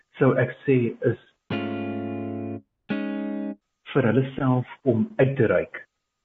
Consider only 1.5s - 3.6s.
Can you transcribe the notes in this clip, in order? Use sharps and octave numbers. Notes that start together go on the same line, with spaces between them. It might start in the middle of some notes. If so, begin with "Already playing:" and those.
G#2 G#3 A3 C#4 F4
G#3 C#4 D#4